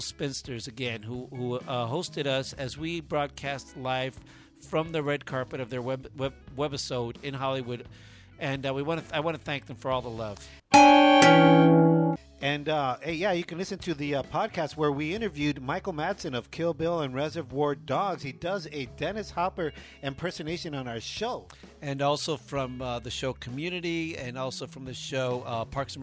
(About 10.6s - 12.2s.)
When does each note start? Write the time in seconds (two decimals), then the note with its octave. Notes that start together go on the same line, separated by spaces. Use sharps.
10.74 D4 C#5 G5 G#5
11.22 E3 C#4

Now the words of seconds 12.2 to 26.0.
And uh, hey, yeah, you can listen to the uh, podcast where we interviewed Michael Madsen of Kill Bill and Reservoir Dogs. He does a Dennis Hopper impersonation on our show. and also from uh, the show Community, and also from the show uh, Parks and